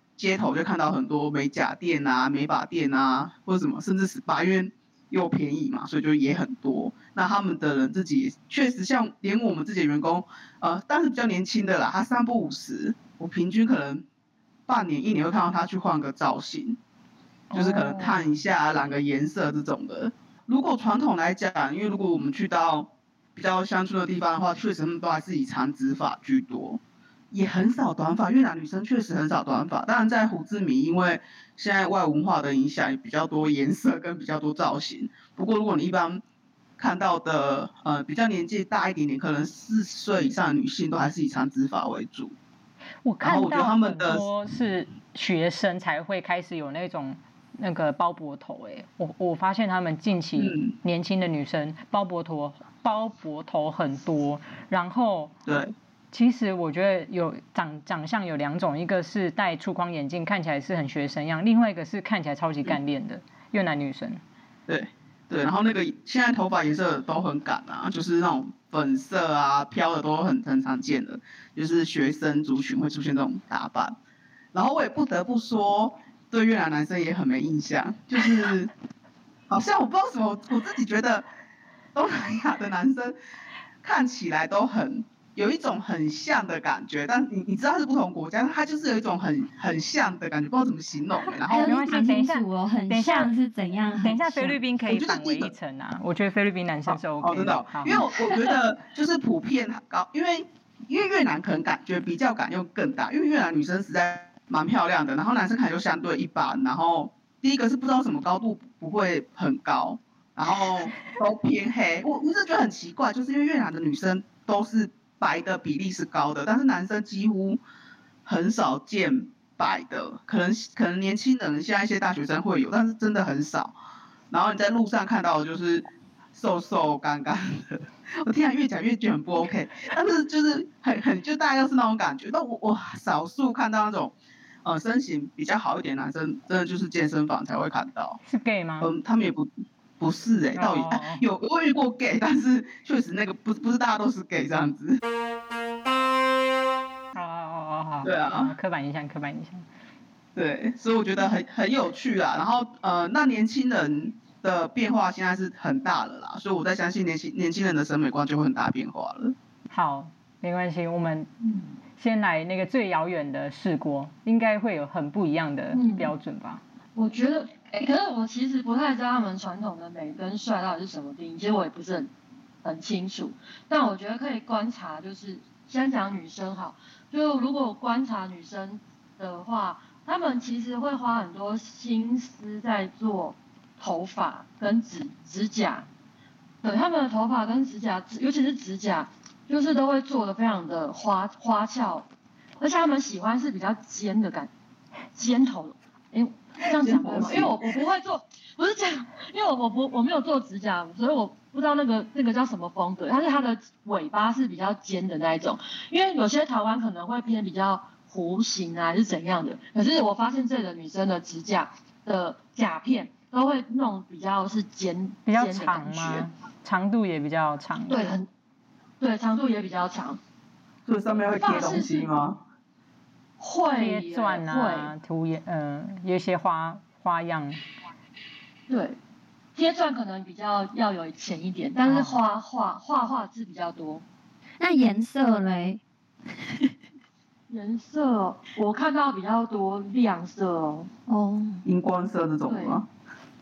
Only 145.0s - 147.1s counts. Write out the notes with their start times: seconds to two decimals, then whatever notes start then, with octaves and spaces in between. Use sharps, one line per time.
145.03 A#3
145.50 A#3
145.84 C4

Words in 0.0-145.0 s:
街头就看到很多美甲店啊、美发店啊，或者什么，甚至是 SPA，因为 又便宜嘛，所以就也很多。那他们的人自己确实像连我们自己的员工，呃，但是比较年轻的啦，他三不五十，我平均可能半年、一年会看到他去换个造型，就是可能烫一下、染个颜色这种的。如果传统来讲，因为如果我们去到比较乡村的地方的话，确实他们都还是以长直发居多。也很少短发，越南女生确实很少短发。当然，在胡志明，因为现在外文化的影响也比较多，颜色跟比较多造型。不过，如果你一般看到的，呃，比较年纪大一点点，可能四十岁以上的女性都还是以长直发为主。我看到很多是学生才会开始有那种那个包脖头，哎，我我发现他们近期年轻的女生包脖头包脖头很多，然后对。其实我觉得有长长相有两种，一个是戴粗框眼镜，看起来是很学生样；另外一个是看起来超级干练的越南女生。对对，然后那个现在头发颜色都很赶啊，就是那种粉色啊、飘的都很很常见的，就是学生族群会出现这种打扮。然后我也不得不说，对越南男生也很没印象，就是好像我不知道什么，我自己觉得东南亚的男生看起来都很。有一种很像的感觉，但你你知道它是不同国家，它就是有一种很很像的感觉，不知道怎么形容。然后没关系，等一下，等一下是怎样？等一下菲律宾可以反为一层啊！我觉得菲律宾男生是 OK 的。哦，真的，因为我我觉得就是普遍很高，因为因为越南可能感觉比较感又更大，因为越南女生实在蛮漂亮的，然后男生可能就相对一般。然后第一个是不知道什么高度不会很高，然后都偏黑。我我是觉得很奇怪，就是因为越南的女生都是。白的比例是高的，但是男生几乎很少见白的，可能可能年轻人现在一些大学生会有，但是真的很少。然后你在路上看到的就是瘦瘦干干的，我天啊，越讲越觉得很不 OK，但是就是很很就大概都是那种感觉。但我我少数看到那种呃身形比较好一点男生，真的就是健身房才会看到。是 gay 吗？嗯，他们也不。不是哎、欸，到底、oh. 有我遇过 gay，但是确实那个不不是大家都是 gay 这样子。